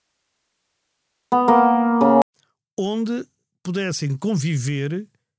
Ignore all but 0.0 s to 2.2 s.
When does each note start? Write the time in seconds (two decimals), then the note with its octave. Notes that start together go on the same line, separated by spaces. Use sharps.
1.32 B3
1.48 A#3
2.01 C#3